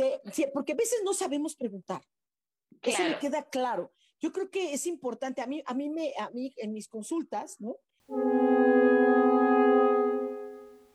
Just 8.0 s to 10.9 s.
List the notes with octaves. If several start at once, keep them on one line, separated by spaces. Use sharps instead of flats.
B3 C4 G#4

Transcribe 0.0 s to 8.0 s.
porque a veces no sabemos preguntar. Eso me queda claro. Yo creo que es importante. A mí, a mí, me, a mí en mis consultas, ¿no?